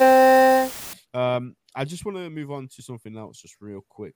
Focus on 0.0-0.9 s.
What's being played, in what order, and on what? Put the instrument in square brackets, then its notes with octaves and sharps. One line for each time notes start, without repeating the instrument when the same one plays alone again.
[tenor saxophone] C4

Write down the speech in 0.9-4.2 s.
Um, I just want to move on to something else, just real quick.